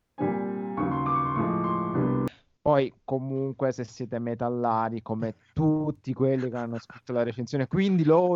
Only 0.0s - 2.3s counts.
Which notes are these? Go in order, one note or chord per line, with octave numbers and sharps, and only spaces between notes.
A#2 G3 C4 G#5
D#2 C#3 F#3 C#6
C6
D6
C#6
C6
A2 F3 G#3 C#6
C6
C2 B2 G3 B3 D4